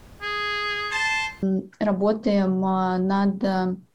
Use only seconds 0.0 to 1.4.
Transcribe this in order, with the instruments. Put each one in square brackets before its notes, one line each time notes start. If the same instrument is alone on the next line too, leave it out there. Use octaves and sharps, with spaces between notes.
[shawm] G#4
[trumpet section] C5 A5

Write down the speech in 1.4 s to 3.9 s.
работаем а, над